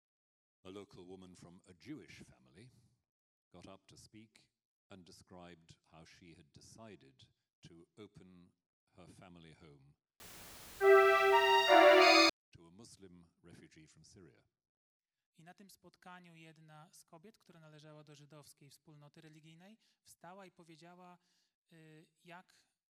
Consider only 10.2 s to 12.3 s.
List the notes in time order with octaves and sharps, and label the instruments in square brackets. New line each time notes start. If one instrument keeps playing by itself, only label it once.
[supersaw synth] G4 E5
A#5
E4 F#4 D5 F5
D6 D#6 C7 C#7 D#7